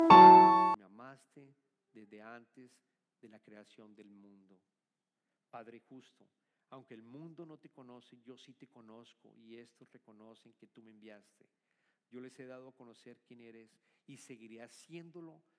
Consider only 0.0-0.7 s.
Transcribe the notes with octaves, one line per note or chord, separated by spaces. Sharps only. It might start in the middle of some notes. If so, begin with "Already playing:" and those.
Already playing: E4
F#3 A5 C#6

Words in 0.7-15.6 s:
me amaste desde antes de la creación del mundo. Padre justo, aunque el mundo no te conoce, yo sí te conozco y estos reconocen que tú me enviaste. Yo les he dado a conocer quién eres y seguiré haciéndolo